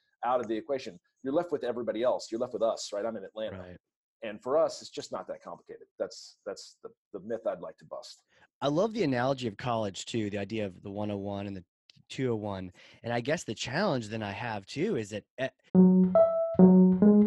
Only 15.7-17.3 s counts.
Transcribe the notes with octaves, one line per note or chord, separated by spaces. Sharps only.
F#3
E5
F#3
G#3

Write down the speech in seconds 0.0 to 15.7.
out of the equation. You're left with everybody else. You're left with us, right? I'm in Atlanta. Right. And for us, it's just not that complicated. That's that's the, the myth I'd like to bust. I love the analogy of college too, the idea of the 101 and the 201. And I guess the challenge then I have too is that eh,